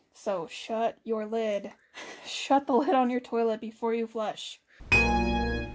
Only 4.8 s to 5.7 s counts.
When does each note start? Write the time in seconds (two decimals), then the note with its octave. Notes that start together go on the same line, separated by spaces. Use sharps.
4.92 B1 A#2 G#5 D#7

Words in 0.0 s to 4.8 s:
So, shut your lid. Shut the lid on your toilet before you flush.